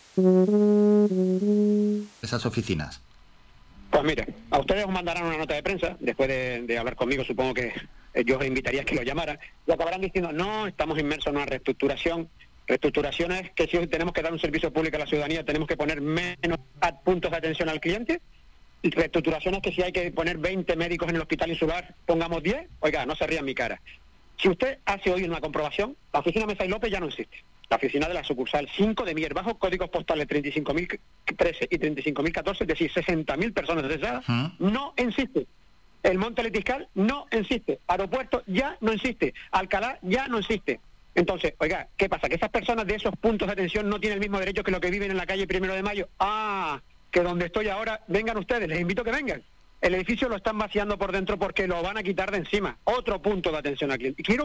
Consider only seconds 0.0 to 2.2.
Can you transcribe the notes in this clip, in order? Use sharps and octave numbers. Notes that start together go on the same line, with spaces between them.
F#3
G#3
F#3
G#3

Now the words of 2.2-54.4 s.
esas oficinas? Pues mire, a ustedes os mandarán una nota de prensa, después de, hablar conmigo, supongo que yo os invitaría a que lo llamaran, y acabarán diciendo, no, estamos inmersos en una reestructuración. Reestructuración es que si tenemos que dar un servicio público a la ciudadanía, tenemos que poner menos puntos de atención al cliente, reestructuración es que si hay que poner 20 médicos en el hospital insular, pongamos 10, oiga, no se ría en mi cara. Si usted hace hoy una comprobación, la oficina Mesa y López ya no existe. La oficina de la sucursal 5 de Mier Bajo, códigos postales 35.013 y 35.014, es decir, 60.000 personas deseadas, no existe. El Monte Letiscal no existe. Aeropuerto ya no existe. Alcalá ya no existe. Entonces, oiga, ¿qué pasa? Que esas personas de esos puntos de atención no tienen el mismo derecho que los que viven en la calle Primero de Mayo. Ah, que donde estoy ahora, vengan ustedes, les invito a que vengan. El edificio lo están vaciando por dentro porque lo van a quitar de encima. Otro punto de atención al cliente. Quiero